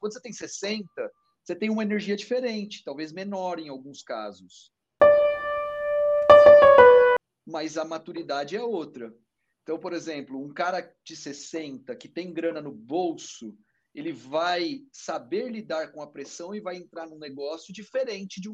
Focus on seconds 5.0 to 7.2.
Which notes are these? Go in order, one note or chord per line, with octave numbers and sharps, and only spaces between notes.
D5
D5
D5
C#5
B4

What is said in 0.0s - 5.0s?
Quando você tem 60, você tem uma energia diferente, talvez menor em alguns casos,